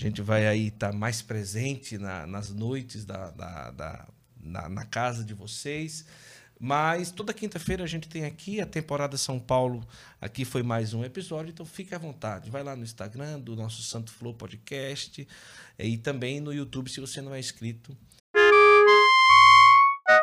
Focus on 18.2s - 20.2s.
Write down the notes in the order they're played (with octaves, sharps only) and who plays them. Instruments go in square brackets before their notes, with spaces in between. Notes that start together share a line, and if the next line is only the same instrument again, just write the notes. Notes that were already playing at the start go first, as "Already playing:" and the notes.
[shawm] F4 [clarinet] G#4
[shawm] D6
C6
[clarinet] C#6
[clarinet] D#5 [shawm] F#5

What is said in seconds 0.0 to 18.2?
gente vai aí estar mais presente na- nas noites da, da- da- na, na casa de vocês. Mas toda quinta-feira a gente tem aqui a temporada São Paulo. Aqui foi mais um episódio, então fique à vontade. Vai lá no Instagram do nosso Santo Flow Podcast eh, e também no YouTube, se você não é inscrito,